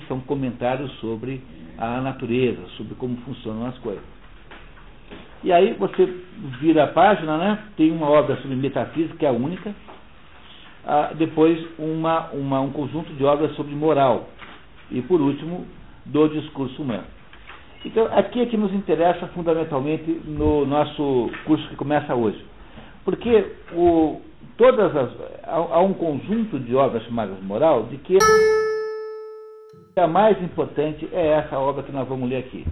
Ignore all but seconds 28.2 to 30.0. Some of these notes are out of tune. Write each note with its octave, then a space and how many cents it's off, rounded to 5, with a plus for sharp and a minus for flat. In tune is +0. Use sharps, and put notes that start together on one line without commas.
A4 -20